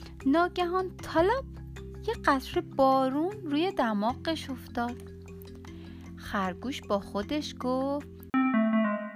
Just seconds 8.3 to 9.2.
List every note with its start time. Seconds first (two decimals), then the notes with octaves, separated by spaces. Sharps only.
8.34 C4
8.54 A3
8.73 A3
8.84 G#3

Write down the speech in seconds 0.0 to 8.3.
ناگهان طلب یه قطره بارون روی دماغش افتاد. خرگوش با خودش گفت